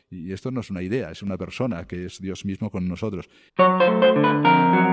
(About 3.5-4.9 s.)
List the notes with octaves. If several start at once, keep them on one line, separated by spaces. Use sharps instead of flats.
F#3 C#5
C5
A3
C5
D3
B4
F2 A#4
F#3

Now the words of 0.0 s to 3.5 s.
Y esto no es una idea, es una persona que es Dios mismo con nosotros.